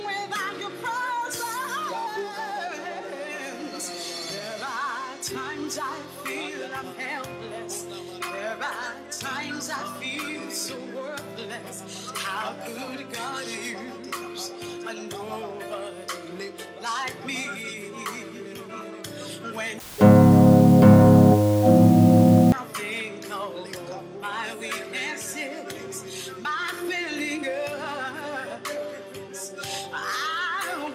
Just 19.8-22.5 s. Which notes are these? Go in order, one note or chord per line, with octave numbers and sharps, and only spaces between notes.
G#2 C#3 F3 G#3 B3
G#2
A2 F3 G#3 B3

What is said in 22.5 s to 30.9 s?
I think of my weaknesses, my failures, I